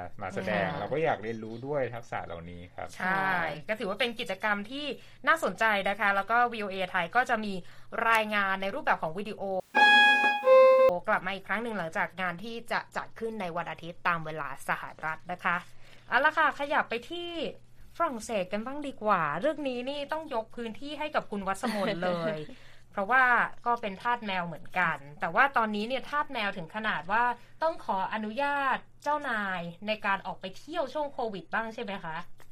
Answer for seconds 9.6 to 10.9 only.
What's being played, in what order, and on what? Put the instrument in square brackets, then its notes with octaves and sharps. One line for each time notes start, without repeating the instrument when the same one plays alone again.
[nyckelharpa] G#5
C5